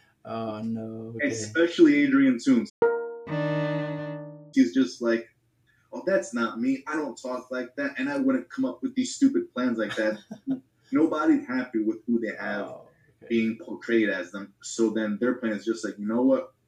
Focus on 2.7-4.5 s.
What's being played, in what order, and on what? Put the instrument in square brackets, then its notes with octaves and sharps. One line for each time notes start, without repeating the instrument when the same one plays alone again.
[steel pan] A#4
[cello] D#3 D4